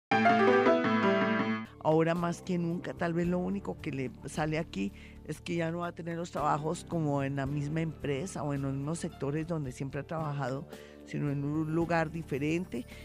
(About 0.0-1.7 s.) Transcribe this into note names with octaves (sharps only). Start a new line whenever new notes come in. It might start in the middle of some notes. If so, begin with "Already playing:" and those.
A2 G5
A2 F5
G4
B3
G4
B3 E4
A2
G3
A2
A2